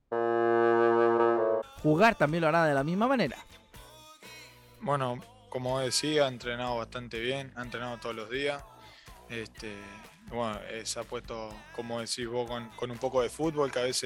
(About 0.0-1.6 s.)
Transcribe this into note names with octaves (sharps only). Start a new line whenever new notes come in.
A#2
A#2
A2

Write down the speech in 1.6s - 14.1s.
jugar también lo hará de la misma manera. Bueno, como decía, ha entrenado bastante bien, ha entrenado todos los días. Este, bueno, se ha puesto, como decís vos, con, con un poco de fútbol, que a veces